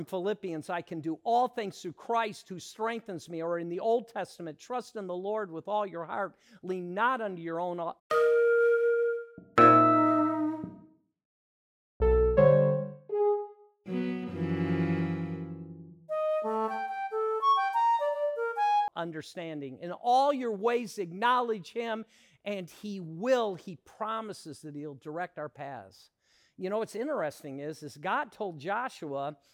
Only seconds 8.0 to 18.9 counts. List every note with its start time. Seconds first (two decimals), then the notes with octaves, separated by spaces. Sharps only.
8.11 A#4 D#5
9.58 A#2 C4 D#4 E5 E6
12.00 B1 A4
12.37 D3 G3 C5 C#5
13.10 G#4
13.87 F#3 B3
14.31 F#2 E3 F3
16.09 D#5
16.43 A3
16.69 G5
16.89 G5
17.11 A4
17.41 C#6
17.56 G5
17.74 A#5
18.00 D5
18.14 D5
18.36 A#4
18.56 G#5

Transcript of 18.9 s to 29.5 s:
understanding. In all your ways, acknowledge Him, and He will, He promises that He'll direct our paths. You know what's interesting is, is God told Joshua